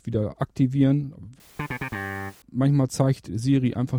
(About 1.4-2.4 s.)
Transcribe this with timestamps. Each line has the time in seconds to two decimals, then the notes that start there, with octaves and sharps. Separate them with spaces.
1.59 D3
1.70 B2
1.81 C3
1.92 G2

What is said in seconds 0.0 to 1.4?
wieder aktivieren.